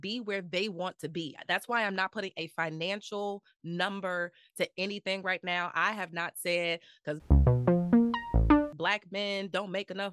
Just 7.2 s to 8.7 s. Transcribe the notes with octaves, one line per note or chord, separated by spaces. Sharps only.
C#2
B2
F3
A#3
A#5
A1
D4